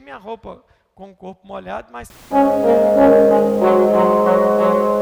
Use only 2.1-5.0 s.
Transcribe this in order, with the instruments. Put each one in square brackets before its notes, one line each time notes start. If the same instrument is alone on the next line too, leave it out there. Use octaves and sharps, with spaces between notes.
[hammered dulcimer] G#2 [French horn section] C#4
[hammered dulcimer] G#2 [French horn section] A#3
[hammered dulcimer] D#3 [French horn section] C#4
[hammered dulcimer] G#2 [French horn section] G#3
[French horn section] F#3 [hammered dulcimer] G#3
[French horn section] F#3 [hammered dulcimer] G#3
[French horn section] F#3 [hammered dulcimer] F#4
[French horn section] F#3 [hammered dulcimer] G#3